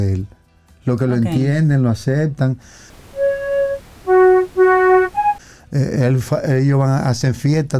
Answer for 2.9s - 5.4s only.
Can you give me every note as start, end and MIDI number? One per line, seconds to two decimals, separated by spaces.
3.14 3.73 73
4.06 4.41 66
4.57 5.05 66
5.15 5.31 80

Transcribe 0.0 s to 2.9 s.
de él. Los que lo entienden, lo aceptan.